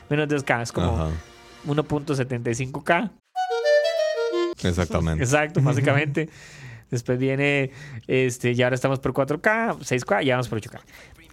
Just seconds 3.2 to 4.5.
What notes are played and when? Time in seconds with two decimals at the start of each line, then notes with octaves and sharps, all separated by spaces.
3.36 F#5
3.50 A#4
3.63 D5
3.83 E5
3.98 D#5
4.16 A#4
4.32 F4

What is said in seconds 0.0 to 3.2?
Menos de 2K, es como Ajá, 1.75K.